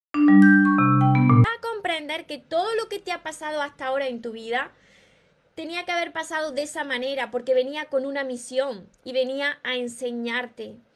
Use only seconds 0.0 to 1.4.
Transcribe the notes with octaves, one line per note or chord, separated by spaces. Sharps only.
D4
G3
G6
C#6
C3
G5
B3
A#2